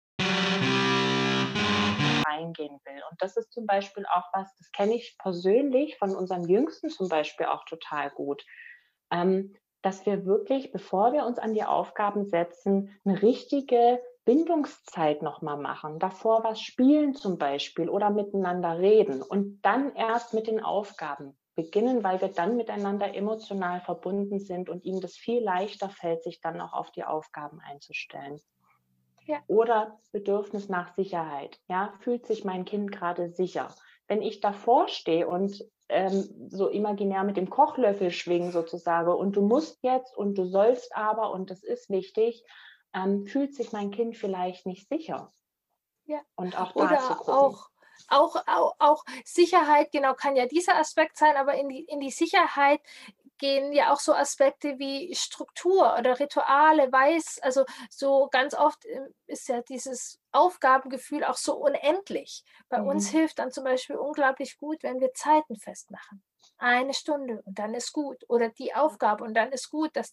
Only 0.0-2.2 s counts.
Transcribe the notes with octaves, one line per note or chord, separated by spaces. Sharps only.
F#3 G3
C3 G3
G2 G#3
D3 A#3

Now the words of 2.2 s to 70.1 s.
reingehen will? Und das ist zum Beispiel auch was, das kenne ich persönlich von unserem Jüngsten zum Beispiel auch total gut. Ähm, dass wir wirklich, bevor wir uns an die Aufgaben setzen, eine richtige Bindungszeit nochmal machen, davor was spielen zum Beispiel oder miteinander reden und dann erst mit den Aufgaben beginnen, weil wir dann miteinander emotional verbunden sind und ihnen das viel leichter fällt, sich dann auch auf die Aufgaben einzustellen. Ja. Oder Bedürfnis nach Sicherheit. Ja, fühlt sich mein Kind gerade sicher? Wenn ich davor stehe und ähm, so imaginär mit dem Kochlöffel schwingen sozusagen und du musst jetzt und du sollst aber und das ist wichtig, ähm, fühlt sich mein Kind vielleicht nicht sicher. Ja. Und auch Oder auch auch, auch, auch Sicherheit, genau, kann ja dieser Aspekt sein, aber in die, in die Sicherheit gehen ja auch so Aspekte wie Struktur oder Rituale, weiß, also so ganz oft äh, ist ja dieses Aufgabengefühl auch so unendlich. Bei mhm. uns hilft dann zum Beispiel unglaublich gut, wenn wir Zeiten festmachen. Eine Stunde und dann ist gut. Oder die Aufgabe und dann ist gut, dass